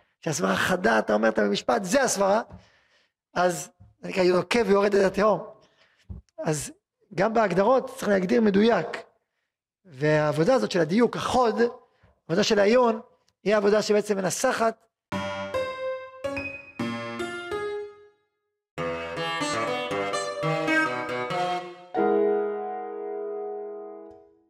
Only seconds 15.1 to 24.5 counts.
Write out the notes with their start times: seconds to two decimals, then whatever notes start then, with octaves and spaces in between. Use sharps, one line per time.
15.12 G2
15.54 C5
16.24 C#4
16.37 D#7
16.79 A#2
17.19 F4
17.51 G#4
18.78 E2
19.17 E3
19.41 D4
19.53 A2
19.67 B3
19.91 G2
20.13 D5
20.43 D#3
20.67 D#4
20.86 B2
21.09 B2
21.30 F3
21.94 G#3 E4 A#4 F#5